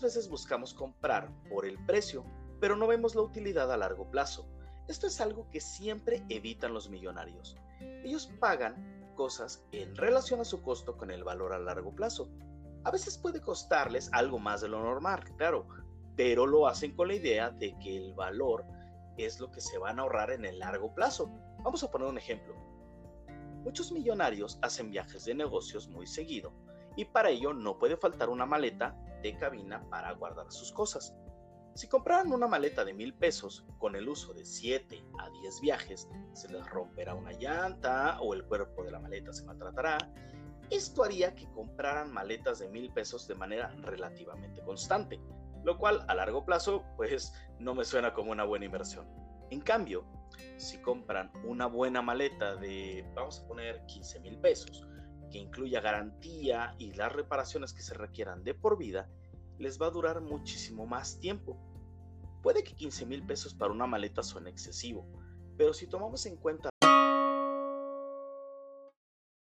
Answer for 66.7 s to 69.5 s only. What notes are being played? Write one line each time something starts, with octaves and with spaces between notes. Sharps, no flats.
C#4 D#5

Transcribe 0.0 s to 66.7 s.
veces buscamos comprar por el precio, pero no vemos la utilidad a largo plazo. Esto es algo que siempre evitan los millonarios. Ellos pagan cosas en relación a su costo con el valor a largo plazo. A veces puede costarles algo más de lo normal, claro, pero lo hacen con la idea de que el valor es lo que se van a ahorrar en el largo plazo. Vamos a poner un ejemplo. Muchos millonarios hacen viajes de negocios muy seguido y para ello no puede faltar una maleta de cabina para guardar sus cosas. Si compraran una maleta de mil pesos con el uso de 7 a 10 viajes, se les romperá una llanta o el cuerpo de la maleta se maltratará. Esto haría que compraran maletas de mil pesos de manera relativamente constante, lo cual a largo plazo pues no me suena como una buena inversión. En cambio, si compran una buena maleta de, vamos a poner 15 mil pesos, que incluya garantía y las reparaciones que se requieran de por vida, les va a durar muchísimo más tiempo. Puede que 15 mil pesos para una maleta suene excesivo, pero si tomamos en cuenta